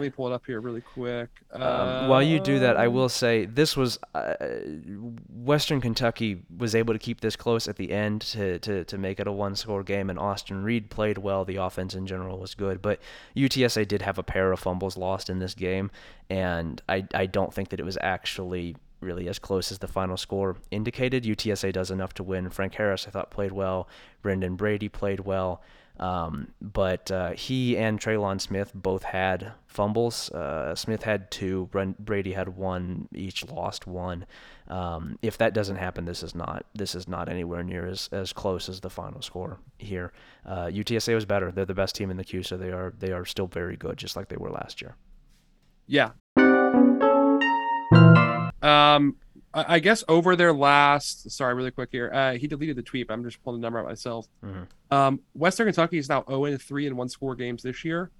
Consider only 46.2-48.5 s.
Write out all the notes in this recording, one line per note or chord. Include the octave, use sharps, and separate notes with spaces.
C4 D#4 G4 D5 F#5
B3 C#4
C#4 A4 C#5
A#5
A#2 E3 C5 E5 F6
D5 F5 B5 C6 E6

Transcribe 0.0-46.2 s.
let me pull it up here really quick. Um, while you do that, I Um, will say this was uh, Western Kentucky was able to keep this close at the end to, to, to make it a one score game, and Austin Reed played well. The offense in general was good, but UTSA did have a pair of fumbles lost in this game, and I, I don't think that it was actually really as close as the final score indicated. UTSA does enough to win. Frank Harris, I thought, played well. Brendan Brady played well. Um, but uh, he and Traylon Smith both had fumbles. Uh, Smith had two. Brady had one. Each lost one. Um, if that doesn't happen, this is not this is not anywhere near as, as close as the final score here. Uh, UTSA was better. They're the best team in the queue, so they are they are still very good, just like they were last year. Yeah.